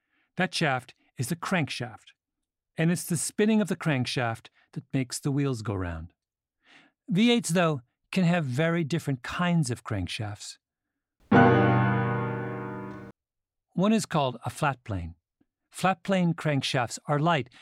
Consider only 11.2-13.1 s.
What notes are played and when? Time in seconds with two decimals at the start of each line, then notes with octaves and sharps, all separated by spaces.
11.32 G2 B2 D#3 F5 F#6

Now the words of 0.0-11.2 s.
That shaft is the crankshaft, and it's the spinning of the crankshaft that makes the wheels go round. V8s, though, can have very different kinds of crankshafts.